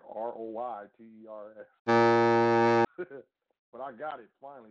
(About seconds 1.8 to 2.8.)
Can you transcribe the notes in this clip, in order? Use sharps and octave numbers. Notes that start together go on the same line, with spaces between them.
A#2